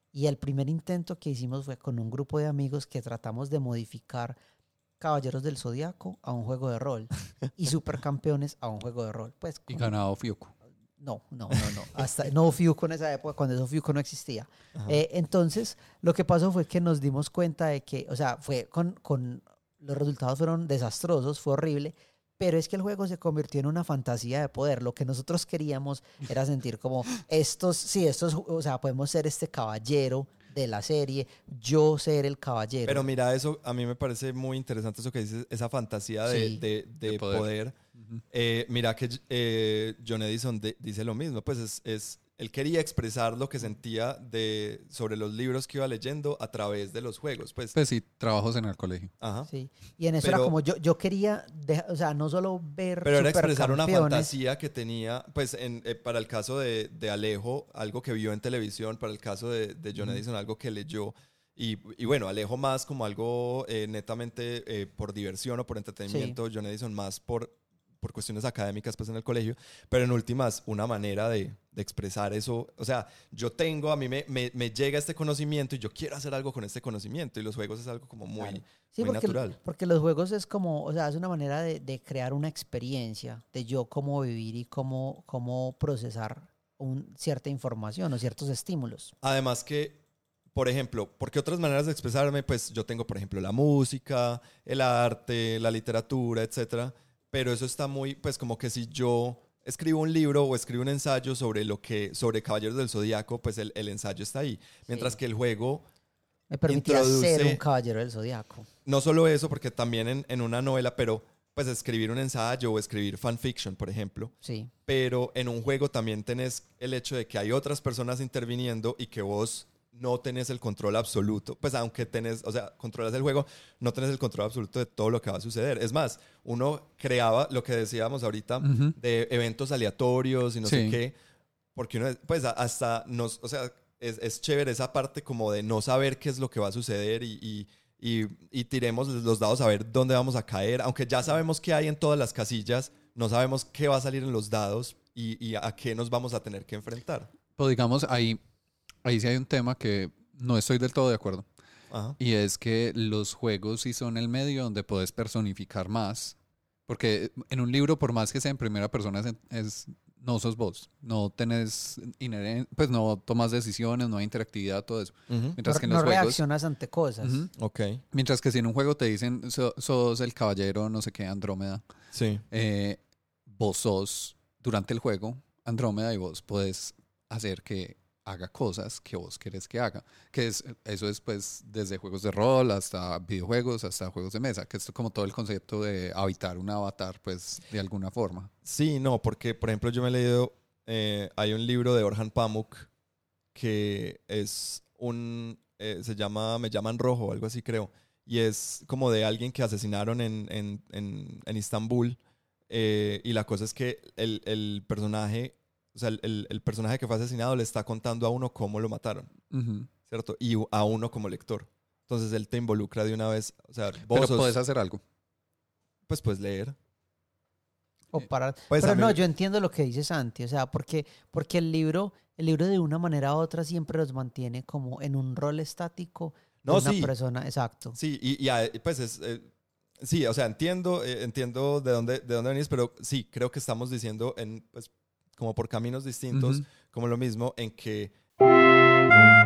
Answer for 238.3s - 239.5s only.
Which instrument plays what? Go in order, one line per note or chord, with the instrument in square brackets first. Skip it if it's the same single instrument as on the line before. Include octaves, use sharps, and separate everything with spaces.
[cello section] C3 F4 [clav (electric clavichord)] G4 [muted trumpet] E5
[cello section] A2 G#3 [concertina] F5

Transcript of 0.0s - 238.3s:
Y el primer intento que hicimos fue con un grupo de amigos que tratamos de modificar Caballeros del Zodiaco a un juego de rol y Supercampeones a un juego de rol. Pues, y ganado Fiuco. No, no, no, no. Hasta no Fiuco en esa época, cuando eso Fiuco no existía. Eh, entonces, lo que pasó fue que nos dimos cuenta de que, o sea, fue con, con los resultados fueron desastrosos, fue horrible, pero es que el juego se convirtió en una fantasía de poder. Lo que nosotros queríamos era sentir como estos, sí, estos, o sea, podemos ser este caballero de la serie, yo ser el caballero. Pero mira, eso a mí me parece muy interesante eso que dices, esa fantasía de, sí, de, de, de poder. poder. Uh -huh. eh, mira que eh, John Edison de, dice lo mismo, pues es, es, él quería expresar lo que sentía de, sobre los libros que iba leyendo a través de los juegos. Pues, Pues sí, trabajos en el colegio. ajá. Sí. Y en eso Pero- era como yo, yo quería, deja- o sea, no solo ver Pero era expresar una fantasía que tenía, pues en, eh, para el caso de, de Alejo, algo que vio en televisión, para el caso de, de John Edison, algo que leyó. Y, y bueno, Alejo más como algo eh, netamente eh, por diversión o por entretenimiento, John Edison más por, por cuestiones académicas pues en el colegio, pero en últimas una manera de, de expresar eso, o sea, yo tengo, a mí me, me, me llega este conocimiento y yo quiero hacer algo con este conocimiento y los juegos es algo como muy, Sí, muy porque, natural. porque los juegos es como, o sea, es una manera de, de crear una experiencia de yo cómo vivir y cómo, cómo procesar un, cierta información o ciertos estímulos. Además que, por ejemplo, porque otras maneras de expresarme, pues yo tengo, por ejemplo, la música, el arte, la literatura, etcétera. Pero eso está muy, pues como que si yo escribo un libro o escribo un ensayo sobre lo que, sobre Caballeros del Zodíaco, pues el, el ensayo está ahí. Mientras Sí. que el juego, Me permitía Introduce- ser un caballero del zodiaco. no solo eso, porque también en, en una novela, pero pues escribir un ensayo o escribir fanfiction, por ejemplo, Sí. pero en un juego también tenés el hecho de que hay otras personas interviniendo y que vos no tenés el control absoluto. Pues aunque tenés, o sea, controlas el juego, no tenés el control absoluto de todo lo que va a suceder. Es más, uno creaba lo que decíamos ahorita de eventos aleatorios y no sé qué, porque uno, pues hasta nos, o sea, es, es chévere esa parte como de no saber qué es lo que va a suceder y, y, y- y tiremos los dados a ver dónde vamos a caer. Aunque ya sabemos qué hay en todas las casillas, no sabemos qué va a salir en los dados y, y a qué nos vamos a tener que enfrentar. Pues digamos, ahí, ahí sí hay un tema que no estoy del todo de acuerdo. Ajá. Y es que los juegos sí son el medio donde puedes personificar más. Porque en un libro, por más que sea en primera persona, es, es- no sos vos. No tenés inheren- pues no tomas decisiones, no hay interactividad, todo eso. Ujú. Mientras no que en no los juegos. reaccionas ante cosas. Ujú. Ok. Mientras que si en un juego te dicen "So- sos el caballero, no sé qué, Andrómeda, Sí. eh, vos sos durante el juego Andrómeda y vos podés hacer que haga cosas que vos querés que haga. Que es, eso es pues desde juegos de rol hasta videojuegos, hasta juegos de mesa, que es como todo el concepto de habitar un avatar pues de alguna forma. Sí, no, porque por ejemplo yo me he leído, eh, hay un libro de Orhan Pamuk que es un, eh, se llama Me llaman rojo, algo así creo, y es como de alguien que asesinaron en, en, en, en Istambul, eh, y la cosa es que el, el personaje, o sea, el, el- personaje que fue asesinado le está contando a uno cómo lo mataron, Ujú. ¿cierto? Y a uno como lector. Entonces él te involucra de una vez, o sea, vos Pero sos- podés hacer algo. pues puedes leer. O para... Pues Pero mí- no, yo entiendo lo que dice Santi, o sea, porque, porque el libro, el libro de una manera u otra siempre los mantiene como en un rol estático de No, una sí. persona, exacto. Sí, y, y, ah, pues es. eh, sí, o sea, entiendo, eh, entiendo de dónde, de dónde venís, pero sí, creo que estamos diciendo en, pues, como por caminos distintos, como lo mismo, en que